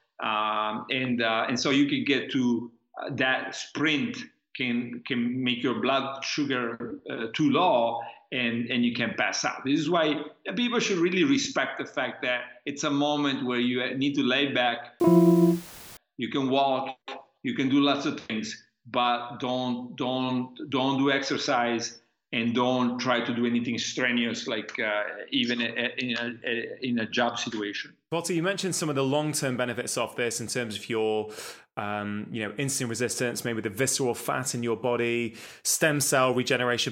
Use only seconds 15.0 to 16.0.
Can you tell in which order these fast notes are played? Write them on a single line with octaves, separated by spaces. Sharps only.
F4 E4 F3